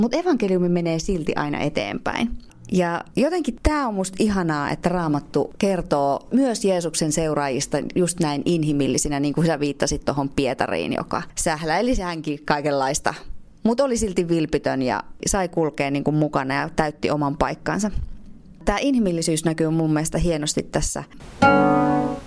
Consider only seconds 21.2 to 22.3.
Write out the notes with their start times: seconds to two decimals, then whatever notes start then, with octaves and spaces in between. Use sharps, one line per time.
21.42 D3 B3 C#4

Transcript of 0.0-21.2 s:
Mutta evankeliumi menee silti aina eteenpäin. Ja jotenkin tämä on musta ihanaa, että Raamattu kertoo myös Jeesuksen seuraajista just näin inhimillisinä, niin kuin sä viittasit tuohon Pietariin, joka sähläili hänkin kaikenlaista. Mutta oli silti vilpitön ja sai kulkea niin kuin mukana ja täytti oman paikkansa. Tämä inhimillisyys näkyy mun mielestä hienosti tässä